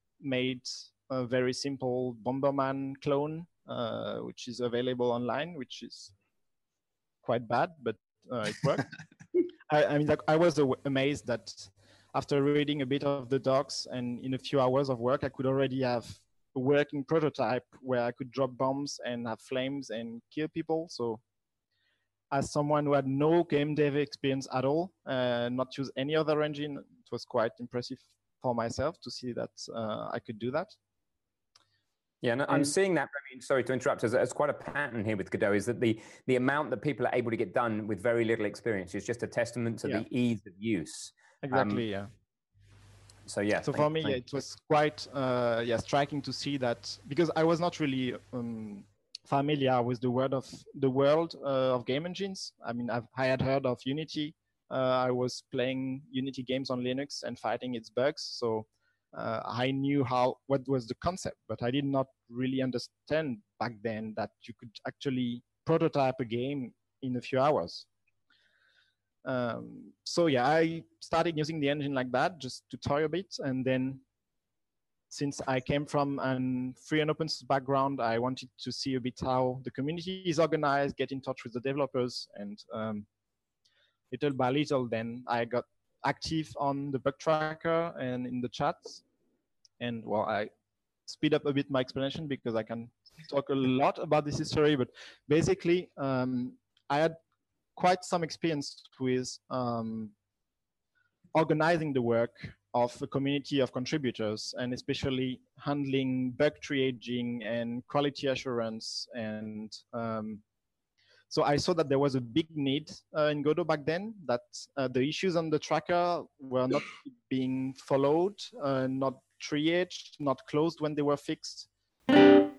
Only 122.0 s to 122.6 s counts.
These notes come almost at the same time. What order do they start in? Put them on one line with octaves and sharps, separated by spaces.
C4 D4 G4